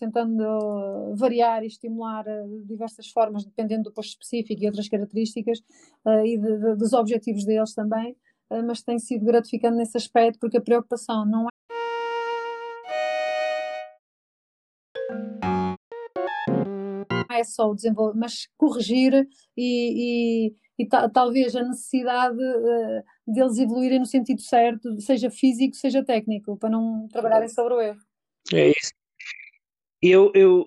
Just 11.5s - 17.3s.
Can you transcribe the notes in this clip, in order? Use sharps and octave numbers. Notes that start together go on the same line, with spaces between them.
A#4
D#5 F#5
A#4 C5
G#3 A#3
F#2 F#4 F#5
A#4
F4 F#4 C#5
G#5 A5
C#3 F3 F#3 G#3 A#3 C4
G3
A#2 F3 G4 B5 C6 F6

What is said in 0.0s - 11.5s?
tentando variar e estimular eh, de diversas formas, dependendo do posto específico e outras características uh, e de, de, dos objetivos deles também. Eh, mas tem sido gratificante nesse aspecto, porque a preocupação não